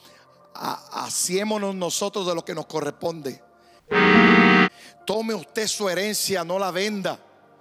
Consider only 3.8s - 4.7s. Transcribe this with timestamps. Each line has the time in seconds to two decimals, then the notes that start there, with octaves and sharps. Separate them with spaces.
3.90 D#3 F#3 G#3 B3 D#4 G4
4.03 A3
4.15 A#3
4.27 A3